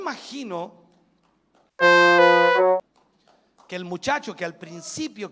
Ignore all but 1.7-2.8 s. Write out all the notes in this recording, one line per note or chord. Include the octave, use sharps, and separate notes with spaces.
F3 C5
B4
F#3